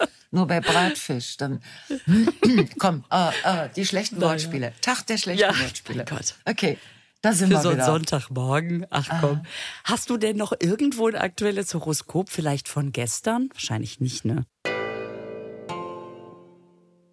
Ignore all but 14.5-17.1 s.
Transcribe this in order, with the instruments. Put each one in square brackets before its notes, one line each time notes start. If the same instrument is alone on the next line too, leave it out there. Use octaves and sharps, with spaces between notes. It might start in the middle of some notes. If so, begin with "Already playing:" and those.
[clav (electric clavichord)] A1 B4 [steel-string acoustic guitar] C3 A3 D5 [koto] G3 F5
[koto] F3